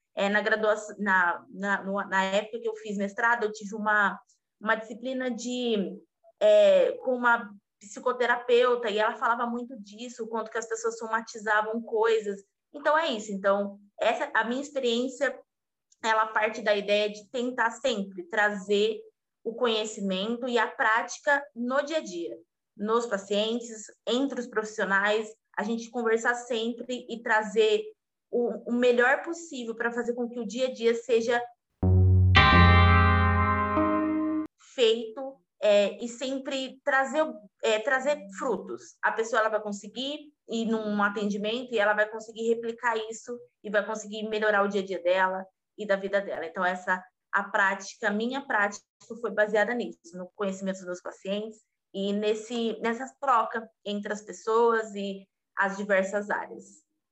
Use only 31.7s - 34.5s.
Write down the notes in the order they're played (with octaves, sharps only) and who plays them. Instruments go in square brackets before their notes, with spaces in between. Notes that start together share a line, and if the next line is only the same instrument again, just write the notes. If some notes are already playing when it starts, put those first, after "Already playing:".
[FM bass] F#2
[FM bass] D2 [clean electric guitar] G#3 C4 G4
[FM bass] F2
D#4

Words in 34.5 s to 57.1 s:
feito é, e sempre trazer, é, trazer frutos. A pessoa ela vai conseguir ir num atendimento e ela vai conseguir replicar isso e vai conseguir melhorar o dia a dia dela e da vida dela. Então, essa a prática, minha prática foi baseada nisso, no conhecimento dos meus pacientes e nesse, nessa troca entre as pessoas e as diversas áreas.